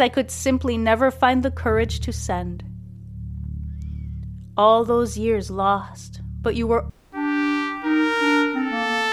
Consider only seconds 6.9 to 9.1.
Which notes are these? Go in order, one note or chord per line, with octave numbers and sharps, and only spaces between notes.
D4 G4
D#4 A#4
D4
C4 A4
A#3
A#3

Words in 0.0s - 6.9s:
I could simply never find the courage to send. All those years lost, but you were